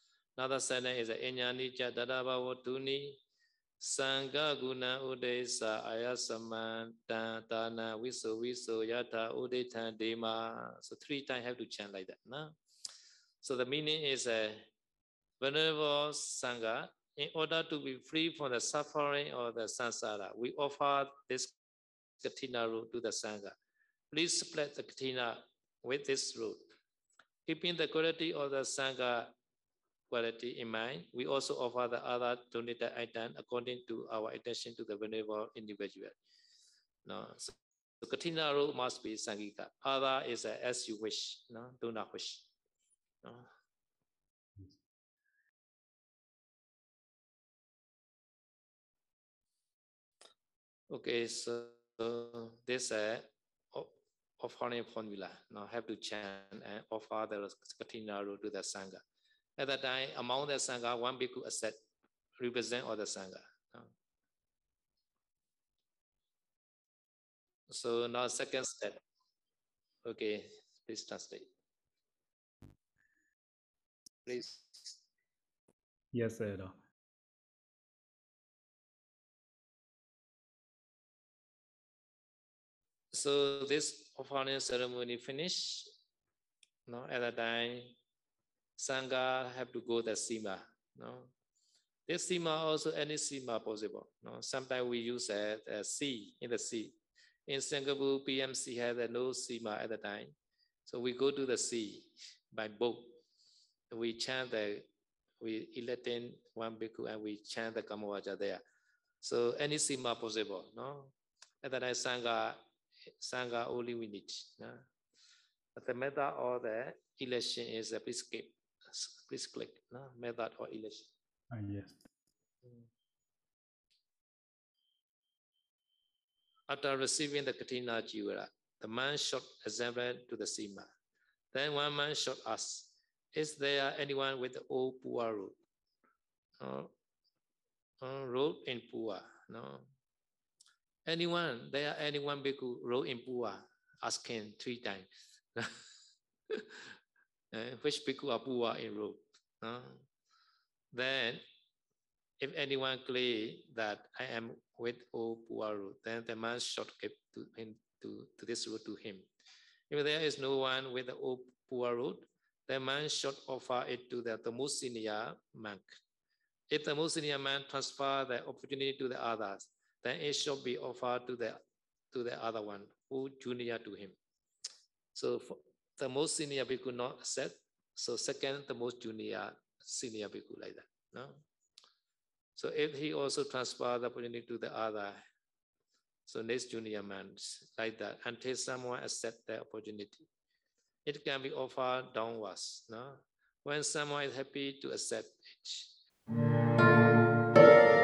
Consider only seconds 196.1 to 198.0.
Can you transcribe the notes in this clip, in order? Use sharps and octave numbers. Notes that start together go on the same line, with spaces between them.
A#2 D3
F4
A4 A#4 D5 F5